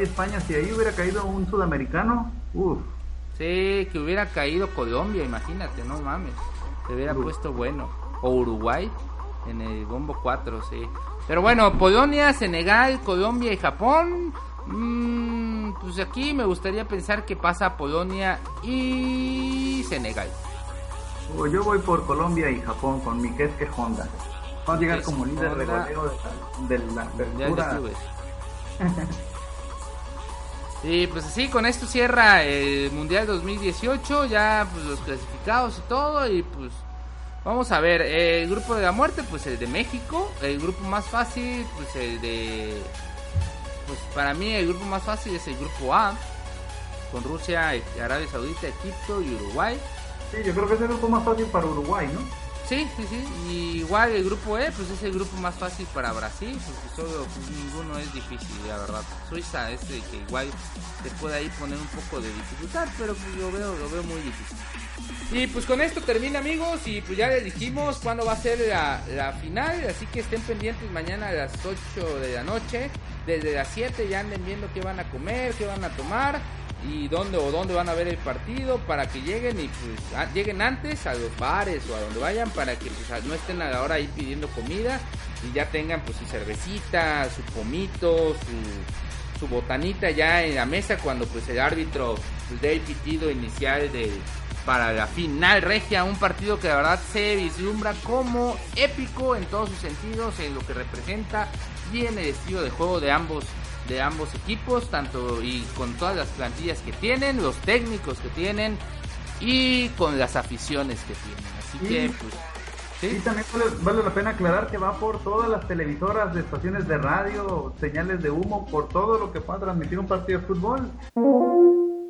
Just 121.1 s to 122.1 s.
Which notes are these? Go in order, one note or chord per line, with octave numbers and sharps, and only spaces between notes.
A#3
C#4
B3
F4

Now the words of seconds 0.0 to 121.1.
España, si ahí hubiera caído un sudamericano, uff, sí, que hubiera caído Colombia, imagínate, no mames. Se hubiera Uruguay. puesto bueno. O Uruguay. En el bombo 4, sí. Pero bueno, Polonia, Senegal, Colombia y Japón. Mm, pues aquí me gustaría pensar que pasa Polonia y Senegal. Yo voy por Colombia y Japón con mi que Honda. Vamos a llegar como líder de goleo de la, Y pues así, con esto cierra el Mundial 2018, ya pues los clasificados y todo, y pues vamos a ver, el grupo de la muerte, pues el de México, el grupo más fácil, pues el de, pues para mí el grupo más fácil es el grupo A, con Rusia, Arabia Saudita, Egipto y Uruguay. Sí, yo creo que es el grupo más fácil para Uruguay, ¿no? Sí, sí, sí. Y igual el grupo E, pues es el grupo más fácil para Brasil, solo ninguno es difícil, la verdad. Suiza es el que igual te puede ahí poner un poco de dificultad, pero pues lo veo, lo veo muy difícil. Y pues con esto termina amigos y pues ya les dijimos cuándo va a ser la, la final, así que estén pendientes mañana a las 8 de la noche, desde las 7 ya anden viendo qué van a comer, qué van a tomar y dónde o dónde van a ver el partido para que lleguen y pues lleguen antes a los bares o a donde vayan para que pues no estén a la hora ahí pidiendo comida y ya tengan pues su cervecita, su pomito, su, su botanita ya en la mesa cuando pues el árbitro pues, dé el pitido inicial de para la final regia, un partido que la verdad se vislumbra como épico en todos sus sentidos, en lo que representa y en el estilo de juego de ambos de ambos equipos, tanto y con todas las plantillas que tienen, los técnicos que tienen y con las aficiones que tienen. Así que, pues, ¿sí? también vale, la pena aclarar que va por todas las televisoras de estaciones de radio, señales de humo, por todo lo que pueda transmitir un partido de fútbol,